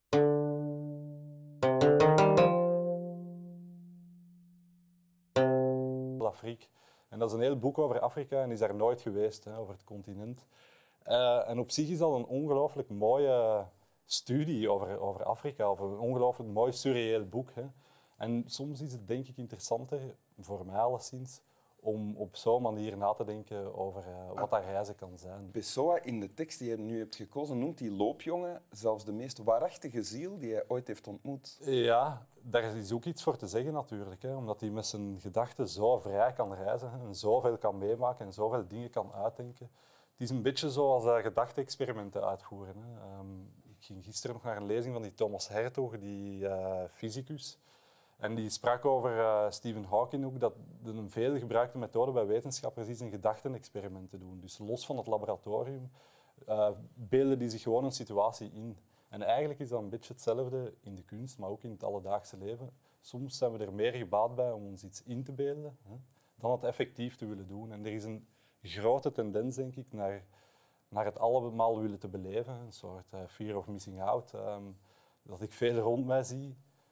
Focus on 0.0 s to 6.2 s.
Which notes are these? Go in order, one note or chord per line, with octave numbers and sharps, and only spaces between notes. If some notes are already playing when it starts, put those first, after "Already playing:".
D3
C3
D3
D#3
G3
F3
C3